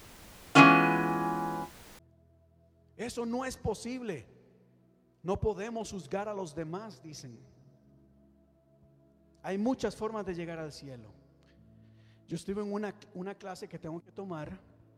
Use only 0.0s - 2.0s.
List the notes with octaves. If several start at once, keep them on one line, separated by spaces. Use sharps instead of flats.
E3 F#3 G#3 B3 C#4 F4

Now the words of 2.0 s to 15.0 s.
Eso no es posible. No podemos juzgar a los demás, dicen. Hay muchas formas de llegar al cielo. Yo estuve en una, una clase que tengo que tomar.